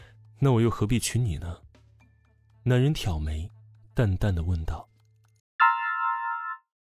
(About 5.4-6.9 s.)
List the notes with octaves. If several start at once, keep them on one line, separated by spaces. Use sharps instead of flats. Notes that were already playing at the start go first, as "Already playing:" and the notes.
A#5 C6 E6 F6 A6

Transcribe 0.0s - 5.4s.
那我又何必娶你呢？男人挑眉，淡淡的问道。